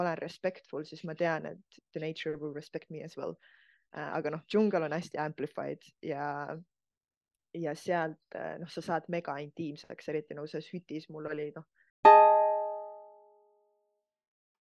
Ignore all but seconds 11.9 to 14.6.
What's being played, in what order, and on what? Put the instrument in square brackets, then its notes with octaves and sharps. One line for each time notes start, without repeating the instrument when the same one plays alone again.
[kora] G#4 D#5 [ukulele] A5